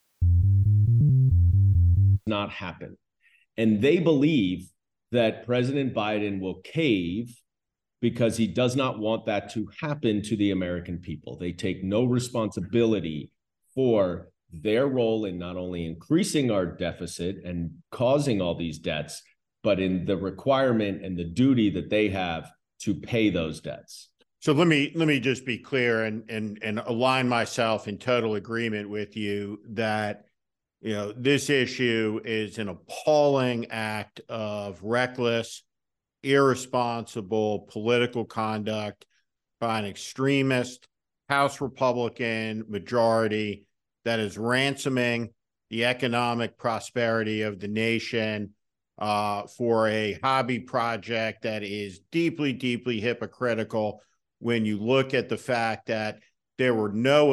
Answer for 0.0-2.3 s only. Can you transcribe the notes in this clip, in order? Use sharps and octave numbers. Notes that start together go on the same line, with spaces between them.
F2
G2
G#2
A#2
D3
C3
F2
G2
F2
G2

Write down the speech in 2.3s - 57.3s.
not happen. And they believe that President Biden will cave because he does not want that to happen to the American people. They take no responsibility for their role in not only increasing our deficit and causing all these debts, but in the requirement and the duty that they have to pay those debts. So let me let me just be clear and and and align myself in total agreement with you that you know this issue is an appalling act of reckless irresponsible political conduct by an extremist House Republican majority that is ransoming the economic prosperity of the nation uh, for a hobby project that is deeply, deeply hypocritical when you look at the fact that there were no